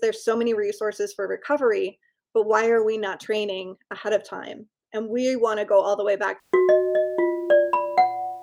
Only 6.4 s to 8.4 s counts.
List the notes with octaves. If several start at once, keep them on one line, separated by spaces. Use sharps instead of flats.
F#4
D#5
D#5
F4
D5
B5
F#5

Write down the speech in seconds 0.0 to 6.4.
there's so many resources for recovery, but why are we not training ahead of time? And we want to go all the way back